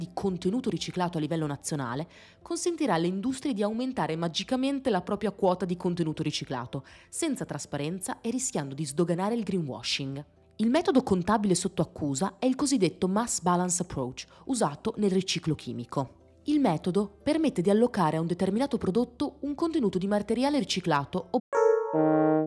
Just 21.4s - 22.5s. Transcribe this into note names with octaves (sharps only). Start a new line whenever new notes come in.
A4 A#4 C#5
D#3